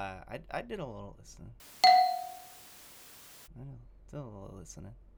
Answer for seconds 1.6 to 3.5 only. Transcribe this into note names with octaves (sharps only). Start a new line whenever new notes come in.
F5 F#5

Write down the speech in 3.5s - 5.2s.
I know, did a little listening.